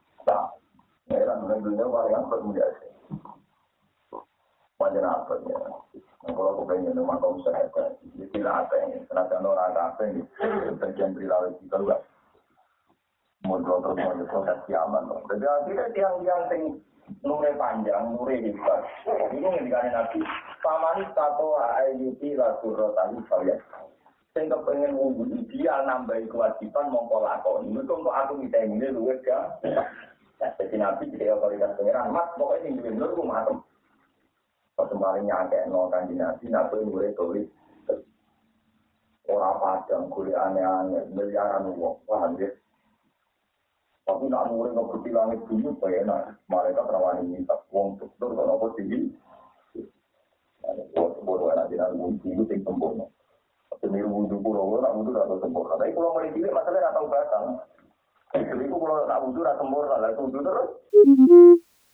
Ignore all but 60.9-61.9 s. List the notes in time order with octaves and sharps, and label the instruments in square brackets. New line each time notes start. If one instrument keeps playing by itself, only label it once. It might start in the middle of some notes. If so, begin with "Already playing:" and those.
[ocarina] G#4
C#4
C4
F4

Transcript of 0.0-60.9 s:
Nah, era dunia varian bermudas. Wajar apa ya? Kalau aku pengen rumah kamu sehat, istilah apa ini? Serasa orang apa ini? Bagian perilaku kita juga. Mundur terus menuju proses kiamat. Jadi akhirnya tiang-tiang sing nure panjang, nure hebat. Ini yang dikatakan Nabi. Pamani tato ayuti lasu rotani kalian. Sing kepengen wudhu ideal nambahi kewajiban mongko lakoni. Mereka untuk aku minta ini luwes ya. Nah, jadi nabi jadi otoritas pengiran, mas pokoknya ini menurut matem. Persembalannya agak nol kan di nabi, nabi mulai tulis. Orang padang, kulit aneh-aneh, miliaran uang, paham ya? Tapi nak mulai ngeberti langit bumi, enak. Mereka perawan ini tak uang struktur, kalau apa tinggi. Wong sempurna nanti nanti wudhu itu yang sempurna. Miru wudhu pulau, nak wudhu atau sempurna. Tapi kalau mulai cilik masalahnya atau batang. Jadi itu kalau nak wudhu nak sempurna, itu wudhu terus.